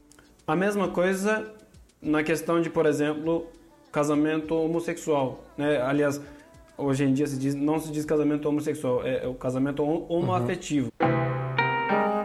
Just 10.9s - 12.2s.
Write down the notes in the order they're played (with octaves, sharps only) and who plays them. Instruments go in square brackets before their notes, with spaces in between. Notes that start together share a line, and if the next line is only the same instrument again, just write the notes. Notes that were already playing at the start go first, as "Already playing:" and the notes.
[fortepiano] D2 E3 [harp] C3 B6
[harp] B3 C4 G4 [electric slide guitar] A#4
[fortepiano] G3 [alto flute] G#3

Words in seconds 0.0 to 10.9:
A mesma coisa na questão de, por exemplo, casamento homossexual, né? Aliás, hoje em dia se diz, não se diz casamento homossexual, é, é o casamento homoafetivo,